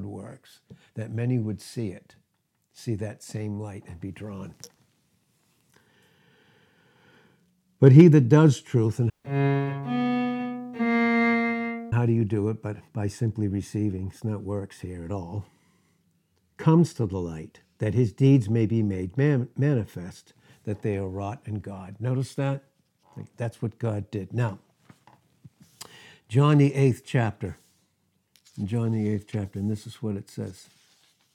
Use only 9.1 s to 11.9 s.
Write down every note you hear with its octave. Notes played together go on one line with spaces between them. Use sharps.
C#3
B3
A#3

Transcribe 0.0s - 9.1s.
works, that many would see it, see that same light and be drawn. But he that does truth, and